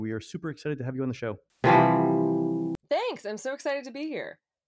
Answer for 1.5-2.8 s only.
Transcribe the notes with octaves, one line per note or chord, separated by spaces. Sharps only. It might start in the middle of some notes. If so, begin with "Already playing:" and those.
C3 E3 F3 G3